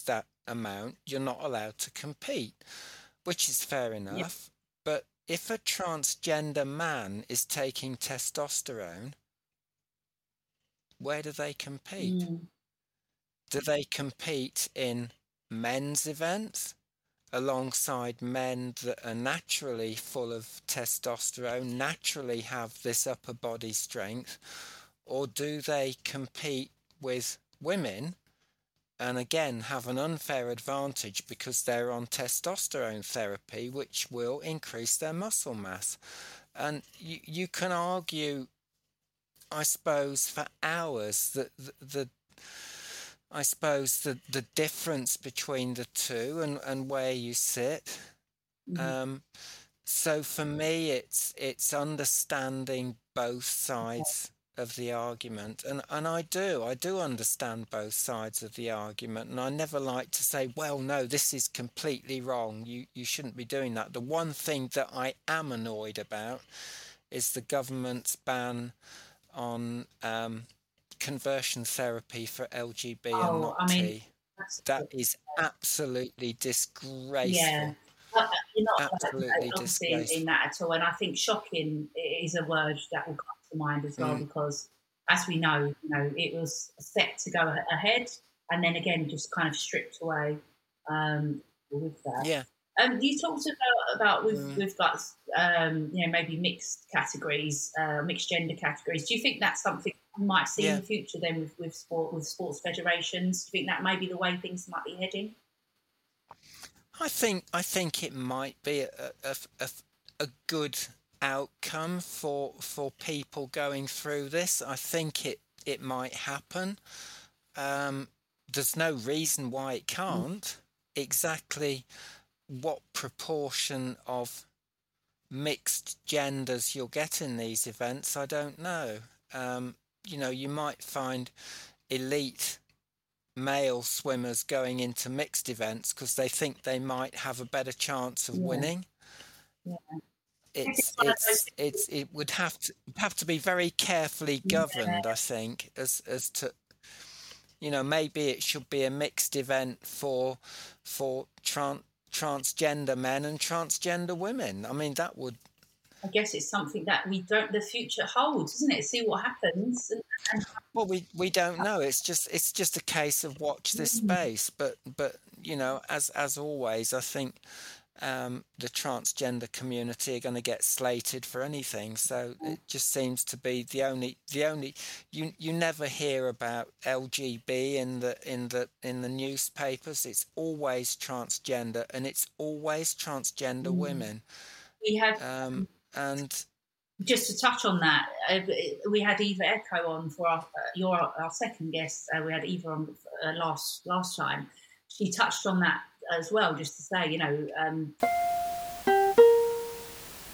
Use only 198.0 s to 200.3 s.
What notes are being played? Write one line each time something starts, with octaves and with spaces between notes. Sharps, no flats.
F5
G4
A#4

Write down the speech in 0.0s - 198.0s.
that amount, you're not allowed to compete, which is fair enough. Yep. But if a transgender man is taking testosterone, where do they compete? Mm do they compete in men's events alongside men that are naturally full of testosterone, naturally have this upper body strength, or do they compete with women and again have an unfair advantage because they're on testosterone therapy, which will increase their muscle mass? And you, you can argue, I suppose, for hours that the, the I suppose the the difference between the two and, and where you sit. Mm-hmm. Um, so for me, it's it's understanding both sides of the argument, and and I do I do understand both sides of the argument, and I never like to say, well, no, this is completely wrong. You you shouldn't be doing that. The one thing that I am annoyed about is the government's ban on um, conversion therapy for LGB oh, and not I mean, T. That is absolutely disgraceful. Yeah. Uh, you're not absolutely disgraceful. in that at all. And I think shocking is a word that will come to mind as well mm. because, as we know, you know, it was set to go ahead and then again just kind of stripped away um, with that. Yeah. Um, you talked about about with mm. with like um, you know maybe mixed categories, uh, mixed gender categories. Do you think that's something we might see yeah. in the future then with, with sport with sports federations? Do you think that may be the way things might be heading? I think I think it might be a, a, a, a good outcome for for people going through this. I think it it might happen. Um, there's no reason why it can't. Mm. Exactly what proportion of mixed genders you'll get in these events, I don't know. Um, you know, you might find elite male swimmers going into mixed events because they think they might have a better chance of yeah. winning. Yeah. It's it's it's it would have to have to be very carefully governed, yeah. I think, as as to you know maybe it should be a mixed event for for trans transgender men and transgender women. I mean, that would. I guess it's something that we don't. The future holds, isn't it? See what happens. well, we we don't know. It's just it's just a case of watch this mm. space. But but you know, as as always, I think um, the transgender community are going to get slated for anything. So it just seems to be the only the only you you never hear about LGB in the in the in the newspapers. It's always transgender, and it's always transgender mm. women. We have um, and just to touch on that, uh, we had Eva Echo on for our uh, your our second guest. Uh, we had Eva on uh, last last time. She touched on that as well, just to say, you know, um,